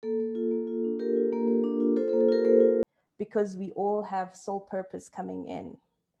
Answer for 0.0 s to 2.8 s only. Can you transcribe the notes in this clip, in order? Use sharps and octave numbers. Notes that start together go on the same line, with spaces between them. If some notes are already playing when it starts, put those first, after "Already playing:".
A#3 A4
A#3
F4
A#3
F4
D4
A#3 G4 A#4
F4
A#3
A#3
D4
F4
F4 A4 C5
A4 C5
A#3
A4
F4 G4 A#4
A#3 A4 C5
F4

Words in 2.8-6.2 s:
because we all have soul purpose coming in.